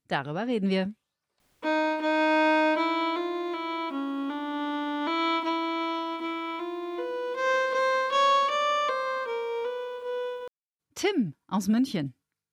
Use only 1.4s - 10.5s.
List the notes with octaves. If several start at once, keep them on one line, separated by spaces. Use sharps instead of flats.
D#4
D#4
E4
F4
E4
C#4
D4
E4
E4
E4
F4
B4
C5
C5
C#5
D5
C5
A#4
B4
B4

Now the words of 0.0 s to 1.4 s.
Darüber reden wir.